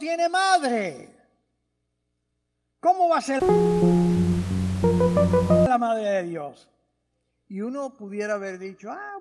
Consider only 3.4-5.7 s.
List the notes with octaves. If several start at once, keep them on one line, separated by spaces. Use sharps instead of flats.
F#4
F3 G#4
F3
F#2
F#2
F3 A#4
B4
F#2 D5
B4
F3 D#5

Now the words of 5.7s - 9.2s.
la Madre de Dios? Y uno pudiera haber dicho, ah,